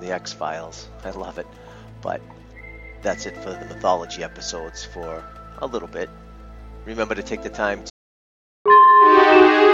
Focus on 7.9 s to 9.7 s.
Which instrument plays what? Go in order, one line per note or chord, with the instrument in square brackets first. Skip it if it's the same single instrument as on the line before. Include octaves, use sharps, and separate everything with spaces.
[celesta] G#4 C6 A6
[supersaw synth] D#4 F#4 G4
[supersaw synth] G#4 [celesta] E7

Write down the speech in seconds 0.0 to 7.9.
the X Files. I love it. But that's it for the mythology episodes for a little bit. Remember to take the time